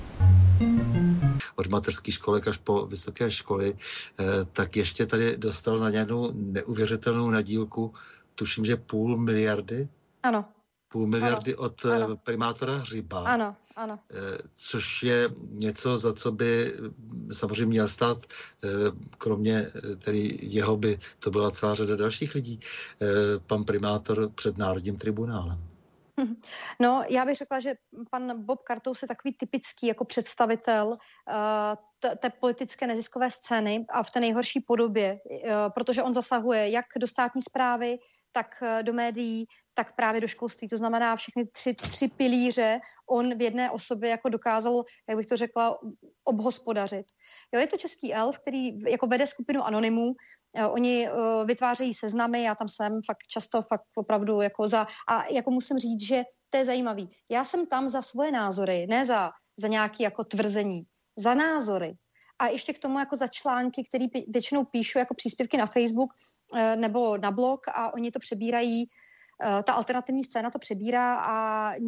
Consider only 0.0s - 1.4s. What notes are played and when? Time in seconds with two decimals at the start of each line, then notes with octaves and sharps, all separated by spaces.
0.20 F#2
0.61 A#3
0.77 A#2
0.94 F3
1.22 C#3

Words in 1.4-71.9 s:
od mateřských školek až po vysoké školy, eh, tak ještě tady dostal na nějakou neuvěřitelnou nadílku, tuším, že půl miliardy? Ano. Půl miliardy ano. od eh, ano. primátora Hřiba. Ano, ano. Eh, což je něco, za co by samozřejmě měl stát, kromě tedy jeho by to byla celá řada dalších lidí, pan primátor před Národním tribunálem. No, já bych řekla, že pan Bob Kartous je takový typický jako představitel uh, té politické neziskové scény a v té nejhorší podobě, uh, protože on zasahuje jak do státní zprávy, tak uh, do médií, tak právě do školství. To znamená všechny tři, tři pilíře on v jedné osobě jako dokázal, jak bych to řekla, obhospodařit. Jo, je to český elf, který jako vede skupinu anonymů, oni uh, vytvářejí seznamy, já tam jsem fakt často, fakt opravdu jako za, a jako musím říct, že to je zajímavý. Já jsem tam za svoje názory, ne za, za nějaké jako tvrzení, za názory. A ještě k tomu jako za články, které většinou píšu jako příspěvky na Facebook uh, nebo na blog a oni to přebírají Eh, ta alternativní scéna to přebírá a